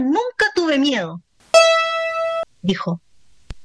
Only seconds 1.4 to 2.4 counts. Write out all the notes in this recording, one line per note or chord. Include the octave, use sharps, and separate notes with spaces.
E5